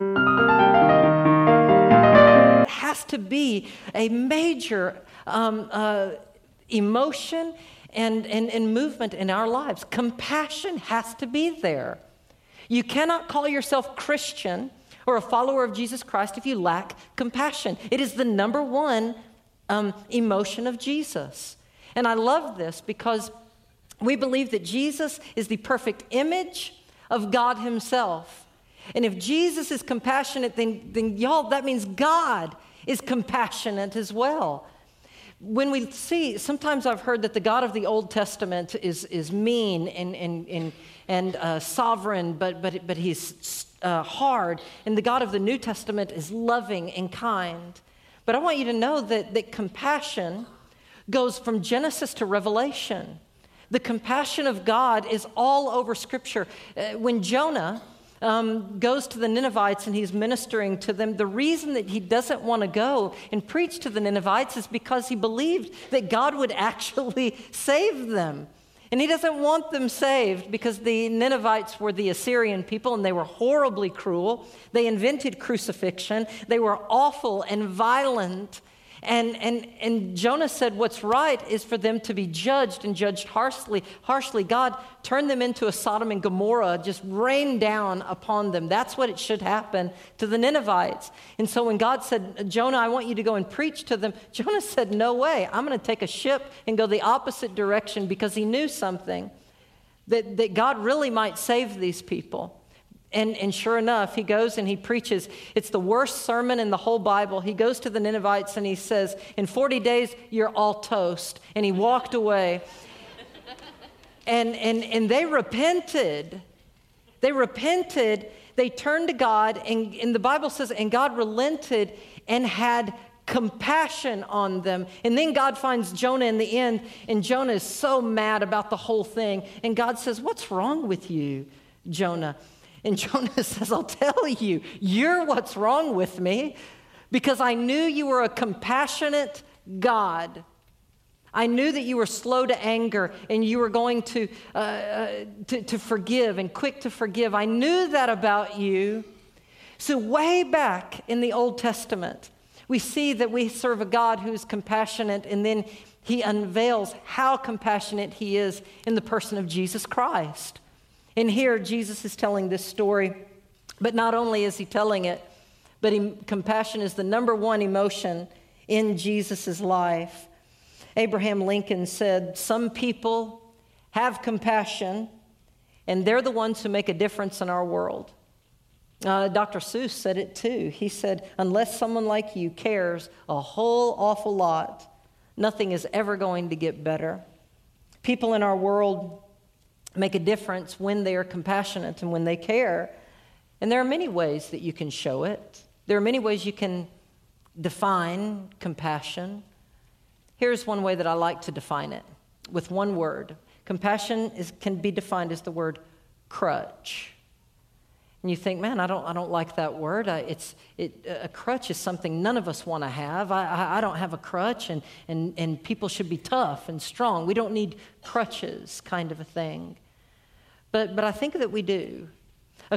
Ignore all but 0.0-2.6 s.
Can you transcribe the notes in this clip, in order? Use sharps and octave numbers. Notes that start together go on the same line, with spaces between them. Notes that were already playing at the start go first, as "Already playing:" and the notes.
Already playing: G3
C3 F6
D#6
A#3 F6
A5
G3 G5
F5
D#3
D#5
D#3
D#3
A#3 F5
G3 F5
A#2 F5
D#5
A#2 D5
D#5
C4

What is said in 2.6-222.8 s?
has to be a major um, uh, emotion and, and, and movement in our lives. Compassion has to be there. You cannot call yourself Christian or a follower of Jesus Christ if you lack compassion. It is the number one um, emotion of Jesus. And I love this because we believe that Jesus is the perfect image of God Himself. And if Jesus is compassionate, then, then y'all, that means God is compassionate as well when we see, sometimes I've heard that the God of the Old Testament is, is mean and, and, and, and uh, sovereign, but, but, but he's uh, hard. And the God of the New Testament is loving and kind. But I want you to know that, that compassion goes from Genesis to Revelation. The compassion of God is all over Scripture. Uh, when Jonah, um, goes to the Ninevites and he's ministering to them. The reason that he doesn't want to go and preach to the Ninevites is because he believed that God would actually save them. And he doesn't want them saved because the Ninevites were the Assyrian people and they were horribly cruel. They invented crucifixion. They were awful and violent. And, and, and Jonah said, What's right is for them to be judged and judged harshly. harshly. God turned them into a Sodom and Gomorrah, just rained down upon them. That's what it should happen to the Ninevites. And so when God said, Jonah, I want you to go and preach to them, Jonah said, No way. I'm going to take a ship and go the opposite direction because he knew something that, that God really might save these people. And, and sure enough, he goes and he preaches. It's the worst sermon in the whole Bible. He goes to the Ninevites and he says, In 40 days, you're all toast. And he walked away. and, and, and they repented. They repented. They turned to God. And, and the Bible says, And God relented and had compassion on them. And then God finds Jonah in the end, and Jonah is so mad about the whole thing. And God says, What's wrong with you, Jonah? And Jonah says, I'll tell you, you're what's wrong with me because I knew you were a compassionate God. I knew that you were slow to anger and you were going to, uh, uh, to, to forgive and quick to forgive. I knew that about you. So, way back in the Old Testament, We see that we serve a God who's compassionate, and then he unveils how compassionate he is in the person of Jesus Christ. And here, Jesus is telling this story, but not only is he telling it, but he, compassion is the number one emotion in Jesus' life. Abraham Lincoln said, Some people have compassion, and they're the ones who make a difference in our world. Uh, Dr. Seuss said it too. He said, Unless someone like you cares a whole awful lot, nothing is ever going to get better. People in our world make a difference when they are compassionate and when they care. And there are many ways that you can show it. There are many ways you can define compassion. Here's one way that I like to define it with one word. Compassion is, can be defined as the word crutch. And you think, man, I don't, I don't like that word. I, it's, it, a crutch is something none of us want to have. I, I, I don't have a crutch, and, and, and people should be tough and strong. We don't need crutches, kind of a thing. But, but I think that we do. A